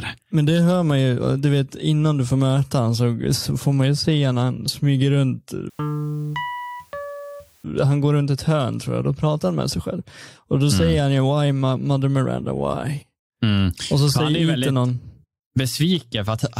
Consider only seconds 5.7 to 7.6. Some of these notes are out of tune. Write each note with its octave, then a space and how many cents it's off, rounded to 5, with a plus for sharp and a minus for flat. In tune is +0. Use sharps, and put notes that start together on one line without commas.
D3 +30
B5 -15
D5 -45